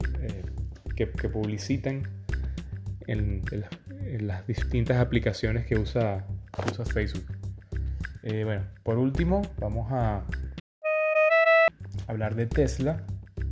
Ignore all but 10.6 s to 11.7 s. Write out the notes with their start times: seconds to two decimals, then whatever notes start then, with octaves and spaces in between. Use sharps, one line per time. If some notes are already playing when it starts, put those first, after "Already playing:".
10.84 D#5
11.15 D#5
11.30 E5
11.45 E5